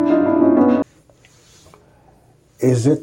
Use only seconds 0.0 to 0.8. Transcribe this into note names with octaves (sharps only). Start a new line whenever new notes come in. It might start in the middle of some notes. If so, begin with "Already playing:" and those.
Already playing: D4 E4
D#4 F4
D4 E4
C#4 D#4
B3 C#4